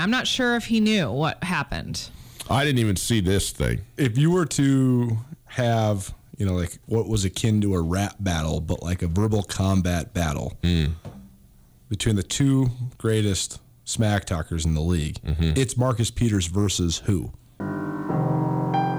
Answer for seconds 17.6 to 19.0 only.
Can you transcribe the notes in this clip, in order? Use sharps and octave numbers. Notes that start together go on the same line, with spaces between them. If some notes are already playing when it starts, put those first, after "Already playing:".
Already playing: G1 G2 D#3
F1 F2 D#3
G5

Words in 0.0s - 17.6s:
I'm not sure if he knew what happened. I didn't even see this thing. If you were to have, you know, like what was akin to a rap battle, but like a verbal combat battle Hmm. between the two greatest smack talkers in the league, Mm-hmm. it's Marcus Peters versus who?